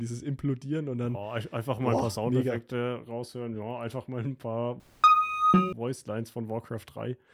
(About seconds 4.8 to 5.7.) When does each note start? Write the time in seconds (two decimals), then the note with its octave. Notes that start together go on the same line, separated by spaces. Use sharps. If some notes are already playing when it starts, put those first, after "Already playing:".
5.04 D#6
5.54 F#3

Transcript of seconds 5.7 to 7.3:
Voice Lines von Warcraft 3.